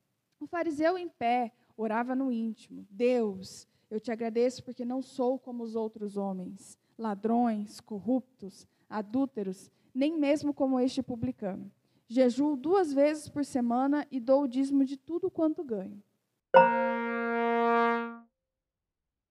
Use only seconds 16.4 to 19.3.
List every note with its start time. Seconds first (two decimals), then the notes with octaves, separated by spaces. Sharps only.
16.54 A#3 C5 A#5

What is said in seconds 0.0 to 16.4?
O fariseu em pé orava no íntimo: Deus, eu te agradeço porque não sou como os outros homens, ladrões, corruptos, adúlteros, nem mesmo como este publicano. Jejuo duas vezes por semana e dou o dízimo de tudo quanto ganho.